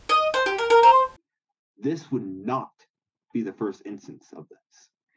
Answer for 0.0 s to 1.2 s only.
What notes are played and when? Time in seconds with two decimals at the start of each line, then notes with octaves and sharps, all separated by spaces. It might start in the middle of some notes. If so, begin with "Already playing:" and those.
0.09 D#5
0.34 C5
0.46 G4
0.58 A#4
0.70 A#4
0.83 C5 A#5
0.93 C6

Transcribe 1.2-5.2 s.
This would not be the first instance of this.